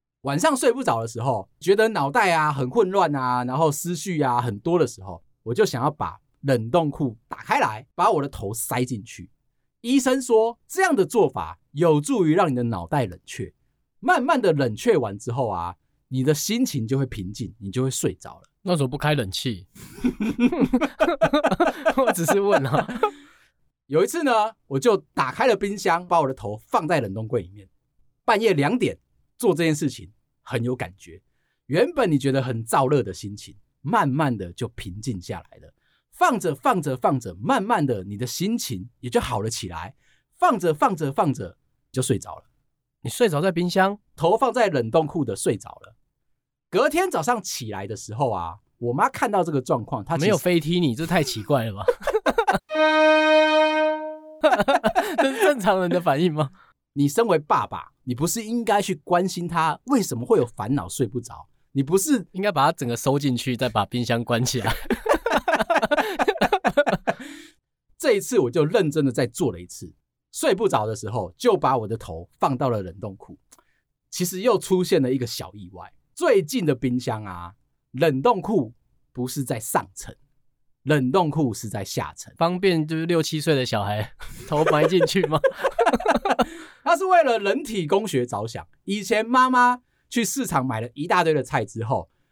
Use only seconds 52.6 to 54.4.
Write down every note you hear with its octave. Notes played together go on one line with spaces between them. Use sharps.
D#4 D#5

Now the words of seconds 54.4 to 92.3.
这是正常人的反应吗？你身为爸爸，你不是应该去关心他为什么会有烦恼睡不着？你不是应该把它整个收进去，再把冰箱关起来？这一次我就认真的再做了一次，睡不着的时候就把我的头放到了冷冻库。其实又出现了一个小意外，最近的冰箱啊，冷冻库不是在上层。冷冻库是在下层，方便就是六七岁的小孩头埋进去吗？他是为了人体工学着想。以前妈妈去市场买了一大堆的菜之后，